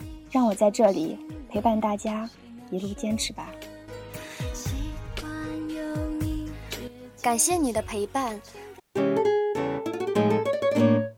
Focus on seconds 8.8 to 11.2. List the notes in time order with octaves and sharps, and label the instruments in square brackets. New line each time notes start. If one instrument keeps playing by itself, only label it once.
[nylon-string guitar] C3 E3 G#3 C#4 G4
A4
G#4
E2 C#3 E3 G3 A4
E4
F4
F#4
G4
A2 F3 G#3 C4 D#4 G#4
A4
C#5
D5
C#5
D5
A2 F#3 A#3 D4 C#5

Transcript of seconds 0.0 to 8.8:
让我在这里陪伴大家一路坚持吧。感谢你的陪伴，